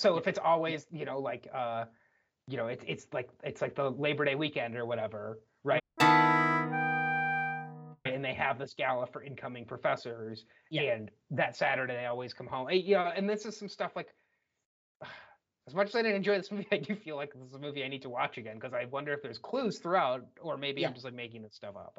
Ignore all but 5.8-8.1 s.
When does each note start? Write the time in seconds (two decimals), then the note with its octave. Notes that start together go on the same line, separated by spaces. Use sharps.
6.00 D#3 B3 E4 A5
6.72 G5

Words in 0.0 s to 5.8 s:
So if it's always, you know, like, uh, you know, it's it's like it's like the Labor Day weekend or whatever, right?